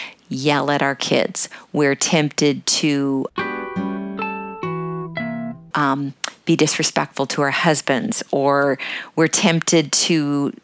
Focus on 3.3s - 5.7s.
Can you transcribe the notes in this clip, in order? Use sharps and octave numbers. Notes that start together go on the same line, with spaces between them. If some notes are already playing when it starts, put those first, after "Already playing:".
G#3 B3 D4 F#4 G4 B4
G3 A3 C#4
A4 A5
E3 F#4
C3 A#3 E5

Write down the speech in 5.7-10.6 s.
um, be disrespectful to our husbands, or we're tempted to